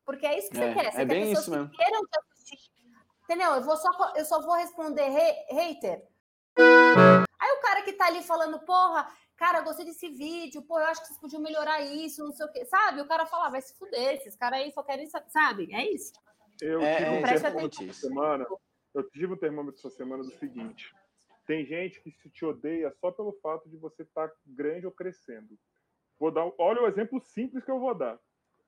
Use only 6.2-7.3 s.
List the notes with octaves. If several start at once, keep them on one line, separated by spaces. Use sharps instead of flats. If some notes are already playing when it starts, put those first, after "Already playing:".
B3 E4 B4
A2 C3 F#3 C#4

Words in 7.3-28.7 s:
Aí o cara que tá ali falando, porra, cara, gostei desse vídeo, pô, eu acho que vocês podiam melhorar isso, não sei o quê. Sabe? O cara fala, "Ah, vai se fuder, esses caras aí só querem, sa- sabe? É isso. Eu É, tive é, um presta termômetro essa semana. Eu tive um termômetro essa semana do seguinte: tem gente que se te odeia só pelo fato de você estar grande ou crescendo. Vou dar, um- olha o exemplo simples que eu vou dar.